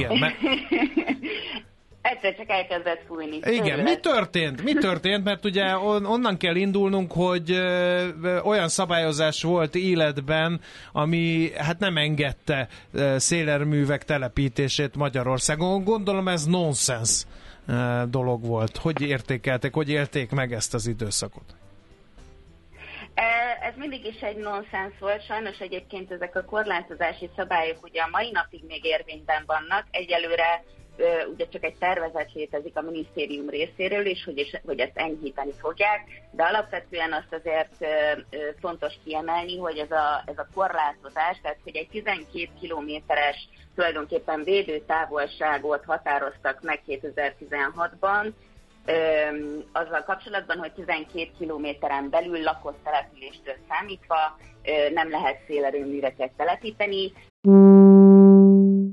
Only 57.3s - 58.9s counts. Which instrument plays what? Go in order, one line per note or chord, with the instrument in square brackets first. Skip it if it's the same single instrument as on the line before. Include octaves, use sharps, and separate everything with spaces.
[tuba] G3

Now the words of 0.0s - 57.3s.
Igen. Me- Egyszer csak elkezdett fújni. Igen, mi történt? Mi történt? Mert ugye on, onnan kell indulnunk, hogy ö, olyan szabályozás volt életben, ami hát nem engedte ö, szélerművek telepítését Magyarországon. Gondolom ez nonsens ö, dolog volt. Hogy értékelték, hogy érték meg ezt az időszakot? Ez mindig is egy nonsens volt, sajnos egyébként ezek a korlátozási szabályok ugye a mai napig még érvényben vannak, egyelőre ugye csak egy tervezet létezik a minisztérium részéről is, hogy, hogy ezt enyhíteni fogják, de alapvetően azt azért fontos kiemelni, hogy ez a, ez a korlátozás, tehát hogy egy 12 kilométeres tulajdonképpen védőtávolságot határoztak meg 2016-ban, azzal kapcsolatban, hogy 12 kilométeren belül lakott településtől számítva nem lehet szélerőműveket telepíteni.